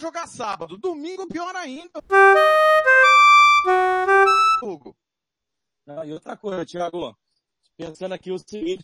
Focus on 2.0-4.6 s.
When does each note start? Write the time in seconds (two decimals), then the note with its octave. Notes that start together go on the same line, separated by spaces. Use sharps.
2.12 G4
2.35 D#5
2.86 C5
3.03 D6
3.66 F#4
4.07 G4
4.26 E6